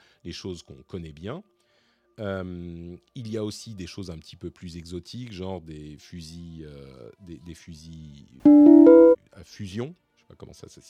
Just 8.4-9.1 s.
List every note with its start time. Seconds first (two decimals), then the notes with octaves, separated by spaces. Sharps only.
8.45 D4
8.66 E4
8.87 B4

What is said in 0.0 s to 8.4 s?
Les choses qu'on connaît bien. Euh, il y a aussi des choses un petit peu plus exotiques, genre des fusils, des, des, fusils